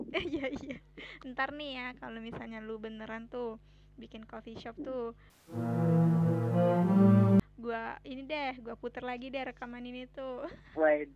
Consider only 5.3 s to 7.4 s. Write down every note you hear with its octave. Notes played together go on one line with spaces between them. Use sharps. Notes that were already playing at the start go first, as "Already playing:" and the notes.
A#2 E3
A#2
F3
A2 G3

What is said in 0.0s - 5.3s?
iya iya ntar nih ya kalau misalnya lu beneran tuh bikin coffee shop tuh